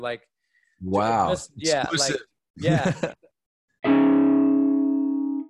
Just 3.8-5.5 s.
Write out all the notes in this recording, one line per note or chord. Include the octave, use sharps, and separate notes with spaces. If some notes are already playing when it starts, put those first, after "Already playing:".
C#4 D#4 G#4 E5